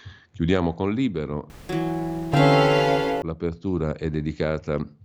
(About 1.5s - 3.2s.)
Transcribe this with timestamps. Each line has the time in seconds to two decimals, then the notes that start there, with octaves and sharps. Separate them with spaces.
1.69 E3 F#3
2.33 D3 C4 C#4 G4 A4 B4 E5 F5